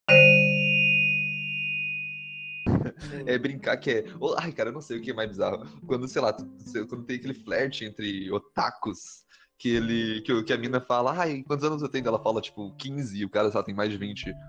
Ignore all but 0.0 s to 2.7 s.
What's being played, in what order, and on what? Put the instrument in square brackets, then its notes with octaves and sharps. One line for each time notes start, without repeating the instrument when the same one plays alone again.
[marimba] D3 G3 C5 [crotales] D#7 F7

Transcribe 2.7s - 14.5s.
É brincar que é. Ai, cara, eu não sei o que é mais bizarro. Quando, sei lá, quando tem aquele flerte entre otakus, que ele. Que, que a mina fala, ai, quantos anos eu tenho? Ela fala, tipo, 15, e o cara só tem mais de 20.